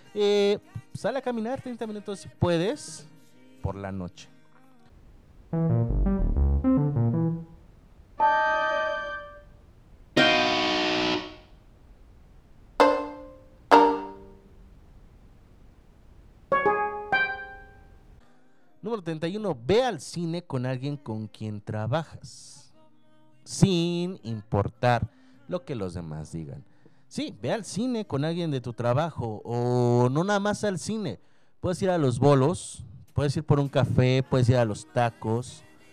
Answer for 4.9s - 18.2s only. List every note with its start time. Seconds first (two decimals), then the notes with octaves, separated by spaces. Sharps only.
5.53 E3
5.70 A#2
5.89 G1
6.06 G3
6.19 D#1
6.36 C#2
6.64 C4
6.77 D3
6.96 A#2
7.13 E3
8.20 D5 D#5 A5 G6
10.17 D#4 F#4 D#5 F5 G5
12.80 D4 C5
13.71 G3 D4 A#4
16.52 C#5
16.66 G#4
17.13 G5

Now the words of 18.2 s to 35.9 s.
Número 31. Ve al cine con alguien con quien trabajas. Sin importar lo que los demás digan. Sí, ve al cine con alguien de tu trabajo. O no nada más al cine. Puedes ir a los bolos. Puedes ir por un café. Puedes ir a los tacos.